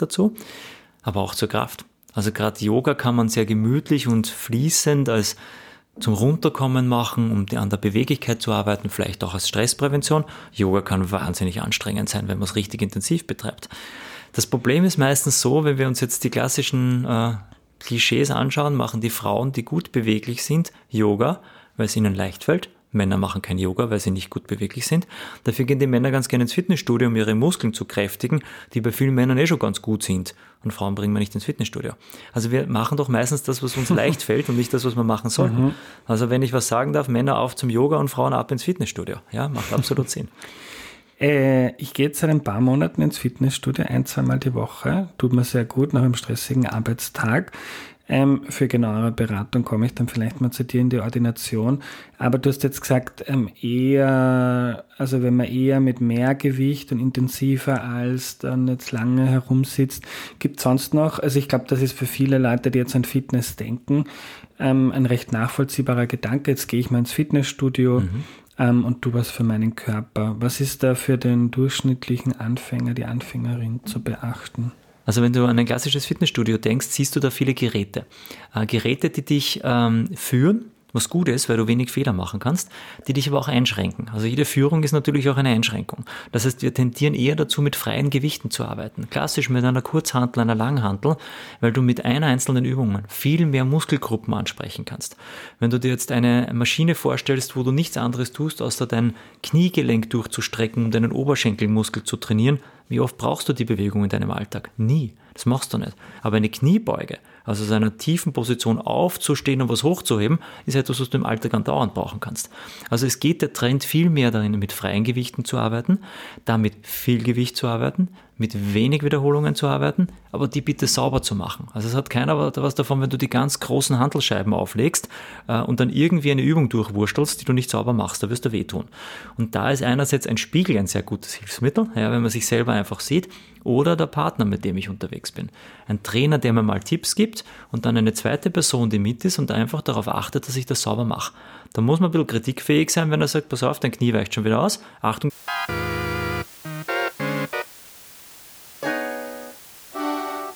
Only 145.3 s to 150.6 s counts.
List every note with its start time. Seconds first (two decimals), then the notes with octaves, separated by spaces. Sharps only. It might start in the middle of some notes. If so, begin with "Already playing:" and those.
145.48 F5 G5 G#5 B5 C6 D#6
145.69 D#2 G#2 F4 B4 D6
146.65 D#3
146.88 F4 G4 A#4 C5 C#5 F5
147.20 D3 G#3 C#4 C5
147.53 F#4 A#4 B4 D5 D#5
148.83 B3 D#4 G#4 C#5
149.94 D4 F#4 G4 E5 F#5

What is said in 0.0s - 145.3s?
dazu, aber auch zur Kraft. Also gerade Yoga kann man sehr gemütlich und fließend als zum Runterkommen machen, um an der Beweglichkeit zu arbeiten, vielleicht auch als Stressprävention. Yoga kann wahnsinnig anstrengend sein, wenn man es richtig intensiv betreibt. Das Problem ist meistens so, wenn wir uns jetzt die klassischen äh, Klischees anschauen, machen die Frauen, die gut beweglich sind, Yoga, weil es ihnen leicht fällt Männer machen kein Yoga, weil sie nicht gut beweglich sind. Dafür gehen die Männer ganz gerne ins Fitnessstudio, um ihre Muskeln zu kräftigen, die bei vielen Männern eh schon ganz gut sind. Und Frauen bringen wir nicht ins Fitnessstudio. Also wir machen doch meistens das, was uns leicht fällt und nicht das, was wir machen sollten. Mhm. Also wenn ich was sagen darf, Männer auf zum Yoga und Frauen ab ins Fitnessstudio. Ja, macht absolut Sinn. Äh, ich gehe jetzt seit ein paar Monaten ins Fitnessstudio, ein, zweimal die Woche. Tut mir sehr gut nach einem stressigen Arbeitstag. Ähm, für genauere Beratung komme ich dann vielleicht mal zu dir in die Ordination. Aber du hast jetzt gesagt, ähm, eher, also wenn man eher mit mehr Gewicht und intensiver als dann jetzt lange herumsitzt, gibt sonst noch, also ich glaube, das ist für viele Leute, die jetzt an Fitness denken, ähm, ein recht nachvollziehbarer Gedanke. Jetzt gehe ich mal ins Fitnessstudio. Mhm. Ähm, und du was für meinen Körper. Was ist da für den durchschnittlichen Anfänger, die Anfängerin zu beachten? Also wenn du an ein klassisches Fitnessstudio denkst, siehst du da viele Geräte. Äh, Geräte, die dich ähm, führen, was gut ist, weil du wenig Fehler machen kannst, die dich aber auch einschränken. Also jede Führung ist natürlich auch eine Einschränkung. Das heißt, wir tendieren eher dazu, mit freien Gewichten zu arbeiten. Klassisch mit einer Kurzhantel, einer Langhantel, weil du mit einer einzelnen Übung viel mehr Muskelgruppen ansprechen kannst. Wenn du dir jetzt eine Maschine vorstellst, wo du nichts anderes tust, außer dein Kniegelenk durchzustrecken, um deinen Oberschenkelmuskel zu trainieren, wie oft brauchst du die Bewegung in deinem Alltag? Nie. Das machst du nicht. Aber eine Kniebeuge, also aus einer tiefen Position aufzustehen und was hochzuheben, ist etwas, was du im Alltag andauernd brauchen kannst. Also es geht der Trend viel mehr darin, mit freien Gewichten zu arbeiten, damit viel Gewicht zu arbeiten, mit wenig Wiederholungen zu arbeiten, aber die bitte sauber zu machen. Also es hat keiner was davon, wenn du die ganz großen Handelscheiben auflegst äh, und dann irgendwie eine Übung durchwurstelst, die du nicht sauber machst, da wirst du wehtun. Und da ist einerseits ein Spiegel ein sehr gutes Hilfsmittel, ja, wenn man sich selber einfach sieht, oder der Partner, mit dem ich unterwegs bin. Ein Trainer, der mir mal Tipps gibt und dann eine zweite Person, die mit ist und einfach darauf achtet, dass ich das sauber mache. Da muss man ein bisschen kritikfähig sein, wenn er sagt, pass auf, dein Knie weicht schon wieder aus, Achtung,